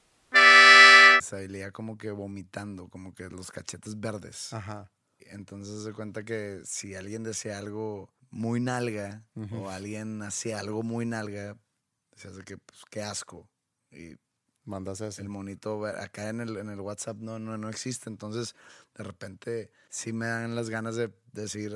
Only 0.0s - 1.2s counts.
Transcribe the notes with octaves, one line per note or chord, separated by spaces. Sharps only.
B3 G4 D5 E5